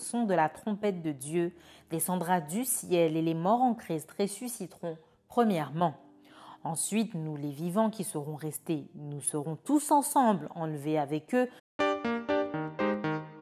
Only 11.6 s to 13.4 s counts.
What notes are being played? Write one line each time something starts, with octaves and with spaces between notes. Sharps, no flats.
D4 G4 D5
A#3
D4 G4 D5
D#3
G#3 D#4 G4 C5
D#3